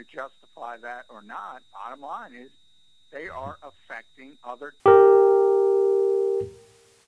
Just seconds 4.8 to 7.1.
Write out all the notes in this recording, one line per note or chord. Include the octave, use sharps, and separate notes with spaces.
G4 A#4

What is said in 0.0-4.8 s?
to justify that or not, bottom line is they are affecting other